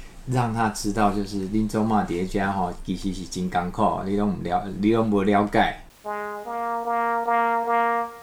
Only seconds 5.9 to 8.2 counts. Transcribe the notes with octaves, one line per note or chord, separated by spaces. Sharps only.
G#3
A#3
A#3
A#3
A#3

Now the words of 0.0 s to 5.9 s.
让他知道，就是林州骂叠加哈，其实是金刚扣，你都不了，你都不了解。